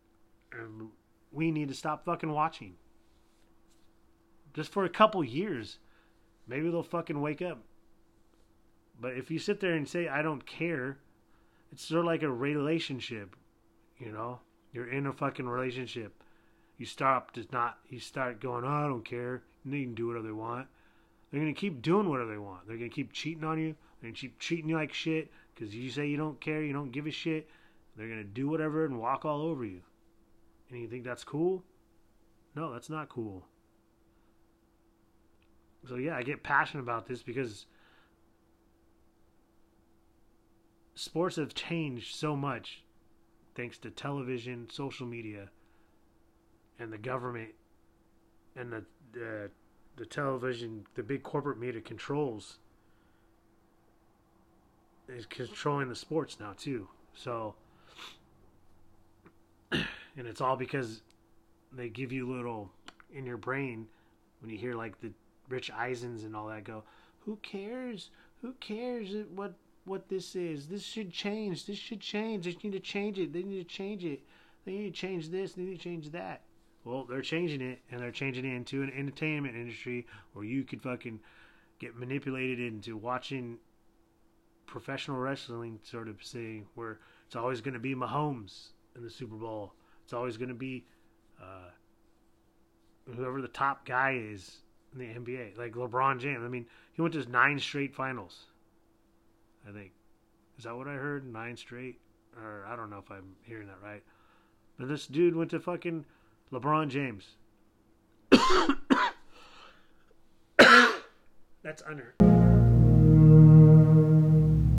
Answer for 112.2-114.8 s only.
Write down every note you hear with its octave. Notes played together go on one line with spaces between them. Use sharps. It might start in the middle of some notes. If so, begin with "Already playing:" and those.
Already playing: A#1 A#2 F3 G#3
D#3
C2 A#2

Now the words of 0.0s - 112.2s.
And we need to stop fucking watching just for a couple years. Maybe they'll fucking wake up. But if you sit there and say I don't care, it's sort of like a relationship, you know. You're in a fucking relationship. You stop to not. You start going, oh, I don't care. They can do whatever they want. They're gonna keep doing whatever they want. They're gonna keep cheating on you. They're gonna keep treating you like shit because you say you don't care, you don't give a shit. They're gonna do whatever and walk all over you. And you think that's cool? No, that's not cool so yeah, I get passionate about this because sports have changed so much thanks to television, social media, and the government and the the, the television, the big corporate media controls is controlling the sports now too. So and it's all because they give you little in your brain when you hear like the Rich Eisens and all that go, who cares? Who cares what what this is? This should change. This should change. They need to change it. They need to change it. They need to change this. They need to change that. Well, they're changing it, and they're changing it into an entertainment industry where you could fucking get manipulated into watching professional wrestling, sort of say, where it's always going to be Mahomes in the Super Bowl. It's always going to be uh, whoever the top guy is in the NBA. Like LeBron James. I mean, he went to nine straight finals. I think. Is that what I heard? Nine straight? Or I don't know if I'm hearing that right. But this dude went to fucking LeBron James. That's under.